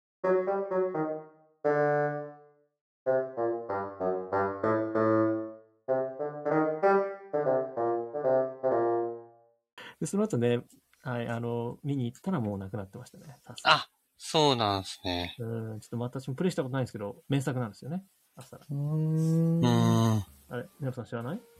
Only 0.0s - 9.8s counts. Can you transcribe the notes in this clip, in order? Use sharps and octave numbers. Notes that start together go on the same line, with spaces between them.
F#3
G3
F#3
D#3
D3
C3
A#2
G2
F#2
G2
A2
A2
C3
D3
D3
D#3
G3
D3
C3
A#2
D3
C3
C3
A#2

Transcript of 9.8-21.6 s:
で、その後ね、はい、あの、見に行ったらもうなくなってましたね。あ、そうなんですね。うん、ちょっと私もプレイしたことないんですけど、名作なんですよね。アサラ。うー。うんん。あれ、皆さん知らない